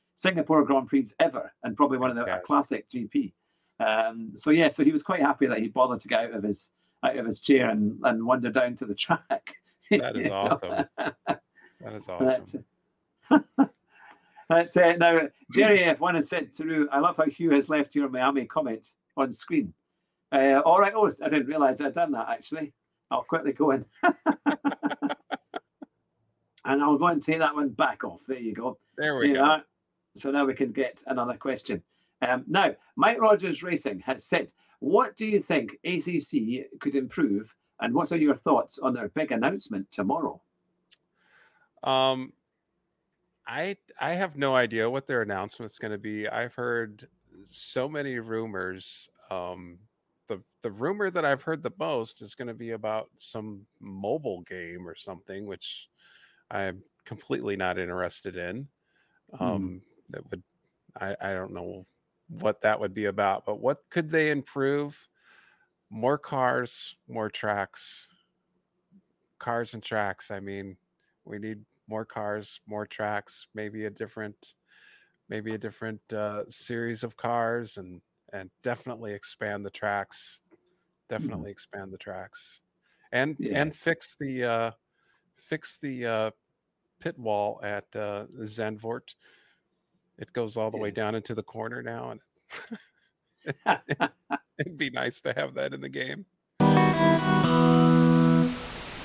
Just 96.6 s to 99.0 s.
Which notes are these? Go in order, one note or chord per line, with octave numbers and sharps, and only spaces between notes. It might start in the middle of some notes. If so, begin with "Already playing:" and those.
Already playing: D#3 G3 B3
F#4
E4
F#4
E3 B3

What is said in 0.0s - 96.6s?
Singapore Grand Prix ever, and probably one of the classic GP. Um, so yeah, so he was quite happy that he bothered to get out of his out of his chair and and wander down to the track. That is awesome. that is awesome. But, uh, now, Jerry F1 has said to I love how Hugh has left your Miami comment on screen. Uh, all right. Oh, I didn't realize I'd done that actually. I'll quickly go in. and I'll go and take that one back off. There you go. There we there go. So now we can get another question. Um, now, Mike Rogers Racing has said, What do you think ACC could improve? And what are your thoughts on their big announcement tomorrow? Um, I I have no idea what their announcement's going to be. I've heard so many rumors. Um, the the rumor that I've heard the most is going to be about some mobile game or something, which I'm completely not interested in. Hmm. Um, That would I I don't know what that would be about, but what could they improve? More cars, more tracks, cars and tracks. I mean, we need more cars, more tracks, maybe a different, maybe a different uh, series of cars, and and definitely expand the tracks. Definitely mm-hmm. expand the tracks, and yeah. and fix the uh, fix the uh, pit wall at uh, Zandvoort. It goes all the yeah. way down into the corner now, and it'd be nice to have that in the game.